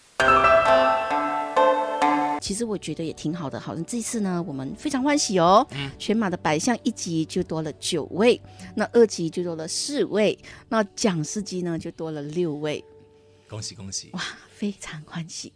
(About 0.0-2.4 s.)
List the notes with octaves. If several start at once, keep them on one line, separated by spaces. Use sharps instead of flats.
C3 G6
E6
D6
E5 E6
A3 C4
D3
A3 D4 C5
D3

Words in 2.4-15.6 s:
其实我觉得也挺好的。好像这次呢，我们非常欢喜哦。嗯，全马的百项一级就多了九位，那二级就多了四位，那讲师级呢就多了六位。恭喜恭喜！哇，非常欢喜！